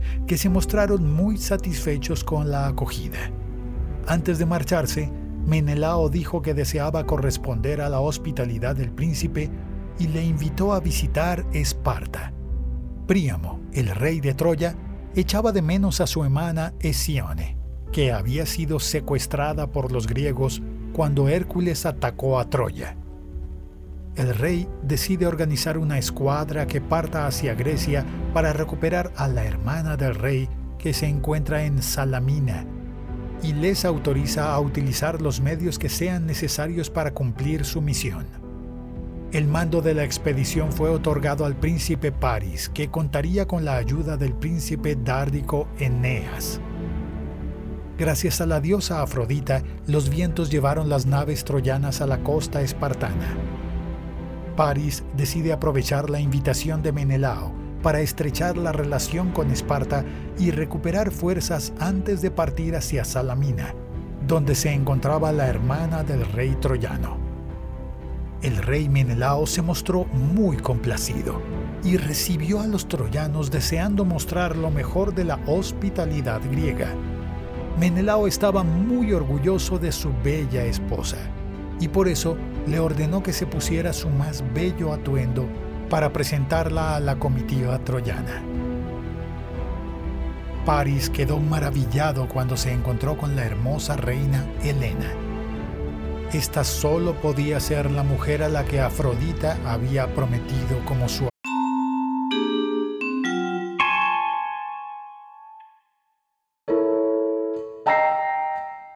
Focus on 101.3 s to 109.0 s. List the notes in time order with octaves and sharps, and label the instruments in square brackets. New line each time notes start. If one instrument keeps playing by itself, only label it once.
[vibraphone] C4 A5 A#5
A#3 D4 G4 G#4
C4
F#3 F4 G5
[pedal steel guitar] G#5 A5 C6 C#6
[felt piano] E4 A4 A#4 C#5
D#5 G5 A#5 E6 A#6 C7